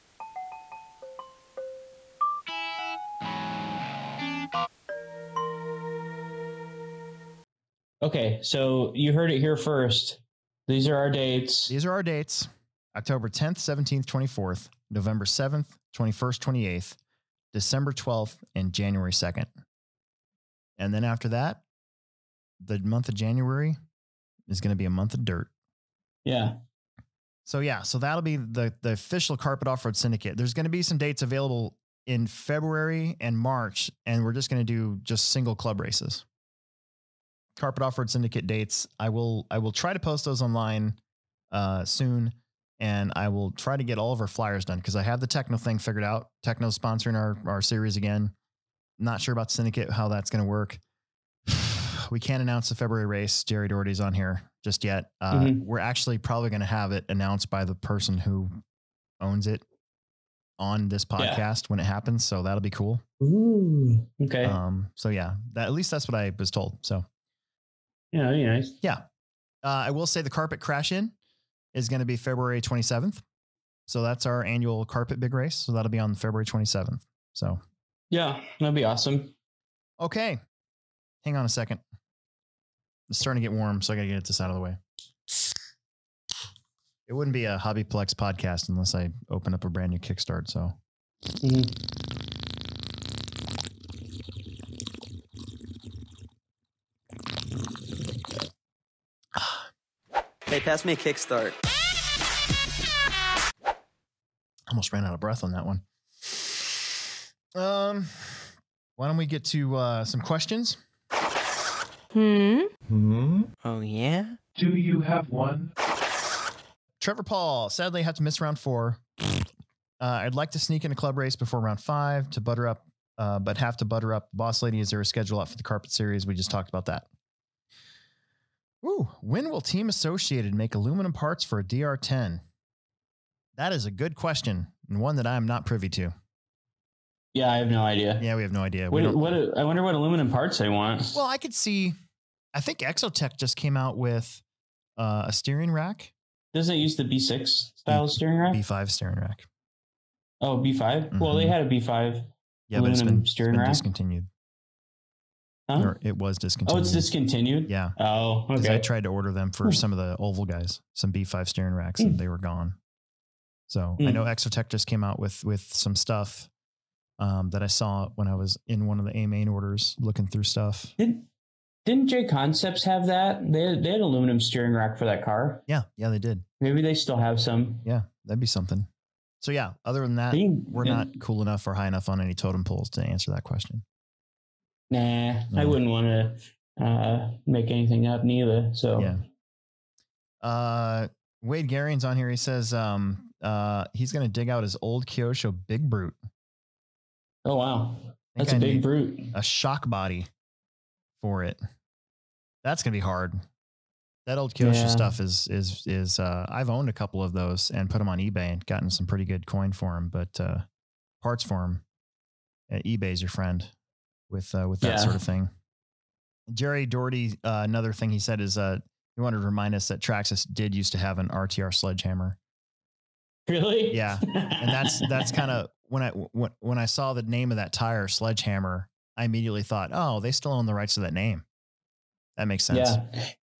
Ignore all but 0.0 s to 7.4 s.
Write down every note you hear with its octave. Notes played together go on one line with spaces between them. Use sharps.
A5
F#5
A5
A5
C5
C6
C5
D6
E4 G#5
F#5
E2 G#2 F#3 B5
C#2 A#2
E2 C#4 D4
E2 B4 F5 A#5 C6 D6
E3 A#4 D5
C6